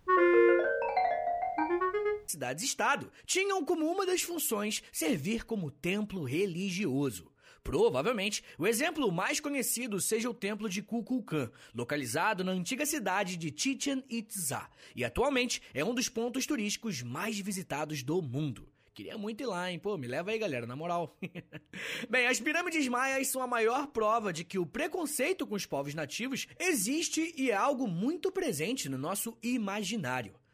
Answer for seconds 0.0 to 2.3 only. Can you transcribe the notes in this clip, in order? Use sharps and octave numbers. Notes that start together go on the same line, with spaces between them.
F#4
F4 C5
A#4
C5
D#5
C#5
A#5
G#5
F#5
F5
D#5
F5
F#5
D#4 G#5
F4
F#4
G#4
G#4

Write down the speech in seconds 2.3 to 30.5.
cidades-estado tinham como uma das funções servir como templo religioso. Provavelmente, o exemplo mais conhecido seja o templo de Kukulkan, localizado na antiga cidade de Chichen Itza, e atualmente é um dos pontos turísticos mais visitados do mundo. Queria muito ir lá, hein? Pô, me leva aí, galera, na moral. Bem, as pirâmides maias são a maior prova de que o preconceito com os povos nativos existe e é algo muito presente no nosso imaginário.